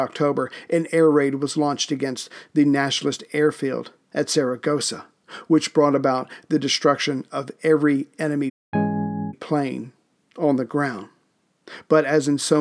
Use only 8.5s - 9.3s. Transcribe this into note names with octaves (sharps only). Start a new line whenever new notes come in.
G#2 E3 G#3 C#4 G#5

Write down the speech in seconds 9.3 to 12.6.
plane on the ground. But as in so